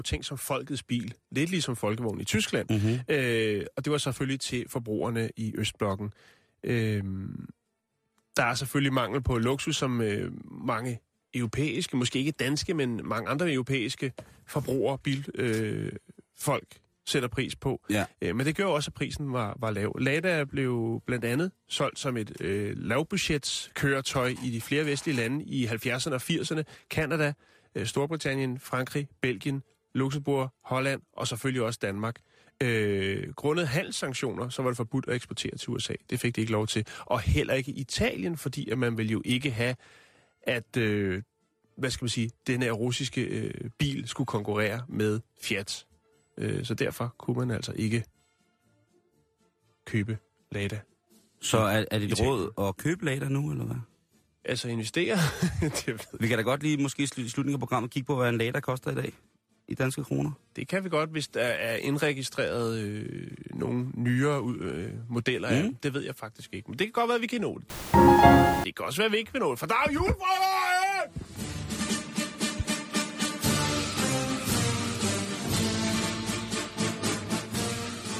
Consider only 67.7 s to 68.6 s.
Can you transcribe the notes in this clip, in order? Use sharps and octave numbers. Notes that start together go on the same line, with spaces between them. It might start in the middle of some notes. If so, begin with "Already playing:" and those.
F2 F3 G#3 C#4 A#5
G#5
G#5
F2 F3 G#3 C#4 F5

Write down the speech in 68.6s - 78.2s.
Det kan også være, at vi ikke kan nå det, for der er julefrokost!